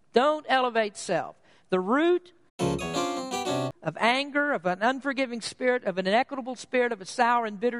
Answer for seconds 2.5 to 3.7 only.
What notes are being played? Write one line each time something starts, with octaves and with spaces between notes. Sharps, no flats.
C#2 A#2 C#3 F3 A4
E2 C#5 D#6
C#4 D4 F4 C5 D5
C4
B3 G4 G5
C3 C#4 D4 F#4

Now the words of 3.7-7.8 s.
of anger, of an unforgiving spirit, of an inequitable spirit, of a sour and bitter